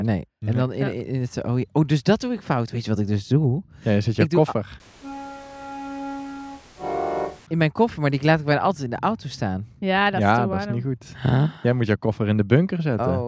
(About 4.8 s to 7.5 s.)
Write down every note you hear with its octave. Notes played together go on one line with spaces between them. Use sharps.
C#4
D#2 D3 D#3 F3 G3 F#4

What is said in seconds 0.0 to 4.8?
nee. En Nee. dan in, in, in het... Oh, oh, dus dat doe ik fout. Weet je wat ik dus doe? Ja, je zit je Ik doe- koffer.